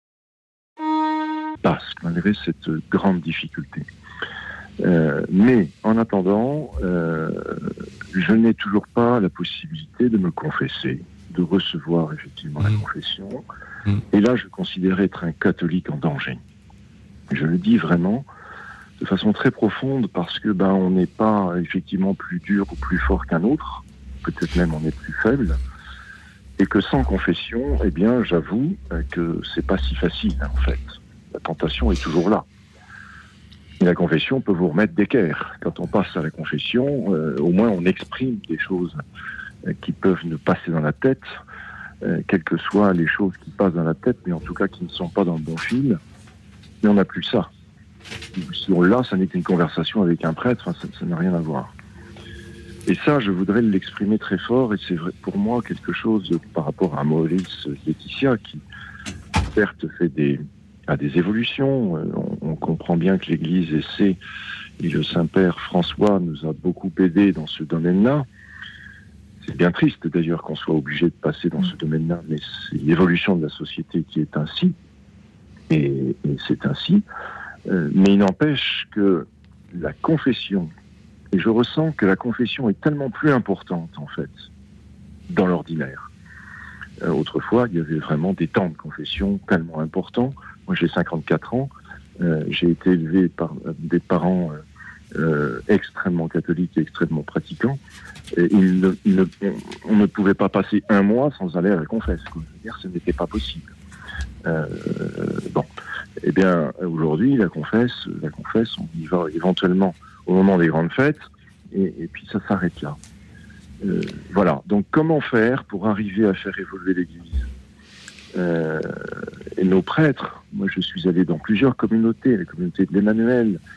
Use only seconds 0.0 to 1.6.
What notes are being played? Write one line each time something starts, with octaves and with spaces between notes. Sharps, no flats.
D#4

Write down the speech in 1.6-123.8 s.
passe, malgré cette grande difficulté. Euh, mais en attendant, euh, je n'ai toujours pas la possibilité de me confesser, de recevoir effectivement la confession. Et là, je considère être un catholique en danger. Je le dis vraiment de façon très profonde parce que ben on n'est pas effectivement plus dur ou plus fort qu'un autre, peut-être même on est plus faible, et que sans confession, eh bien j'avoue euh, que c'est pas si facile en fait. La tentation est toujours là. Et la confession peut vous remettre d'équerre. Quand on passe à la confession, euh, au moins on exprime des choses euh, qui peuvent nous passer dans la tête, euh, quelles que soient les choses qui passent dans la tête, mais en tout cas qui ne sont pas dans le bon fil. Mais on n'a plus ça. Si on l'a, ça n'est qu'une conversation avec un prêtre, ça n'a rien à voir. Et ça, je voudrais l'exprimer très fort, et c'est pour moi quelque chose par rapport à Maurice Laetitia, qui certes fait des, a des évolutions. Euh, On, on comprend bien que l'Église essaie, et le Saint-Père François nous a beaucoup aidé dans ce domaine-là. C'est bien triste d'ailleurs qu'on soit obligé de passer dans ce domaine-là, mais c'est l'évolution de la société qui est ainsi, et, et c'est ainsi. Euh, mais il n'empêche que la confession, et je ressens que la confession est tellement plus importante en fait dans l'ordinaire. Euh, autrefois, il y avait vraiment des temps de confession tellement importants. Moi, j'ai 54 ans, euh, j'ai été élevé par euh, des parents extrêmement catholiques et extrêmement pratiquants. On, ne pouvait pas passer un mois sans aller à la confesse. quoi. Dire, ce n'était pas possible. Bon, eh bien, aujourd'hui, la confesse, la confesse, on y va éventuellement au moment des grandes fêtes, et, et puis ça s'arrête là. Euh, voilà. Donc, comment faire pour arriver à faire évoluer l'Église? Euh, Et nos prêtres, moi, je suis allé dans plusieurs communautés, les communautés de l'Emmanuel,